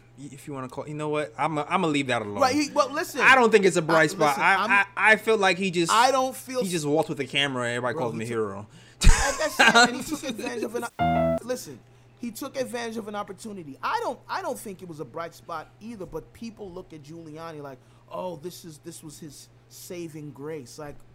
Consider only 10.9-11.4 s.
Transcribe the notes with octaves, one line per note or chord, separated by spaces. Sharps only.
E2 F5
E5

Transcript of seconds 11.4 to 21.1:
Listen, he took advantage of an opportunity. I don't. I don't think it was a bright spot either. But people look at Giuliani like, oh, this is this was his saving grace. Like